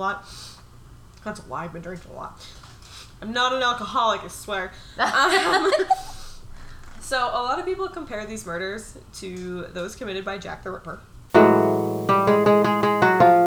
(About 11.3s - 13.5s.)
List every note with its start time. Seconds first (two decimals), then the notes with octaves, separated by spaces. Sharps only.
11.34 A2 E3 F#3 G#3 F#4
12.09 G3 G4
12.27 G#3 G#4
12.46 G#3 G#4
12.64 G#3 G#4
12.83 G#3 G#4
13.02 F#3 F#4
13.20 F3 F4